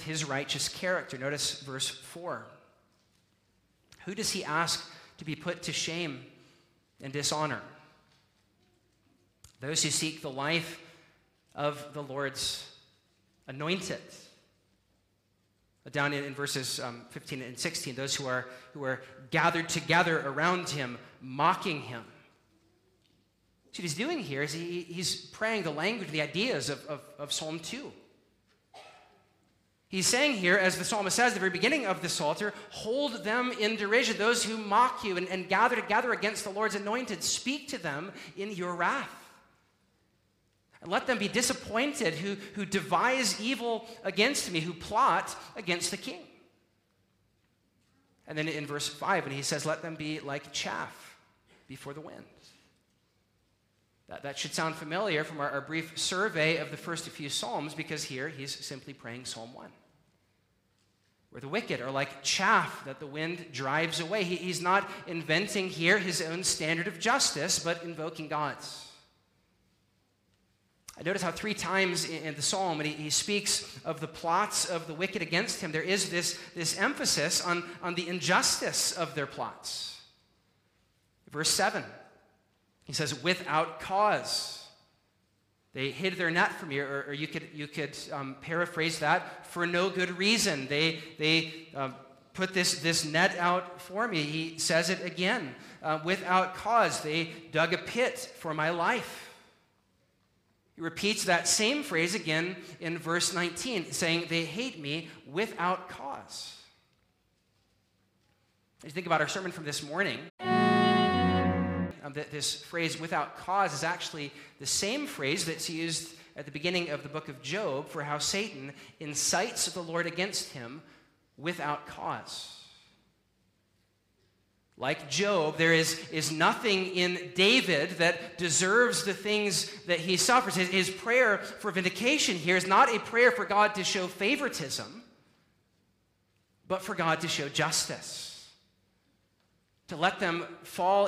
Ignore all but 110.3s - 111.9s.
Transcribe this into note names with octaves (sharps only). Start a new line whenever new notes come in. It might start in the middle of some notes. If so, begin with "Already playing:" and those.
A#2 F3 G#3 F#4
F#2 F3 B3